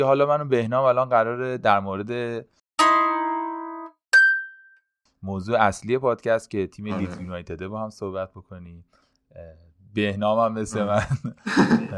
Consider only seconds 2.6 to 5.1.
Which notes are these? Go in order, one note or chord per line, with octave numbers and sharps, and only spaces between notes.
D#4 E4 C6
G6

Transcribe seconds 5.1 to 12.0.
موضوع اصلی پادکست که تیم آره. لیدز یونایتد با هم صحبت بکنیم بهنام هم مثل من.